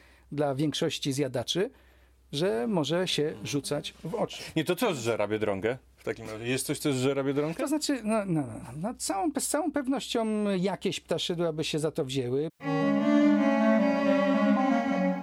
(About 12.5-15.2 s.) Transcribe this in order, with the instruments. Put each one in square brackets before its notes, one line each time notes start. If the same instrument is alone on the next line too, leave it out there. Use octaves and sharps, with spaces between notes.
[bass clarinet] D#3 [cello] C#4
[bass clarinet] G#3
[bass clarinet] A3 [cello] D4
[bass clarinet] G#3
[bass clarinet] A3 [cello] C#4
[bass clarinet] A3
[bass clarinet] G3 [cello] C#4
[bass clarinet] G3
G3
G3
A3
G#3
[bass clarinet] C4 [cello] C#4
[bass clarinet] A#3
G3
F#3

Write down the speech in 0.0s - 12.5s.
dla większości zjadaczy, że może się rzucać w oczy. Nie, to co zżera Biedronkę? W takim razie. Jest coś, co zżera Biedronkę? To znaczy, no, no, no, no, całą, z całą pewnością jakieś ptaszydła by się za to wzięły.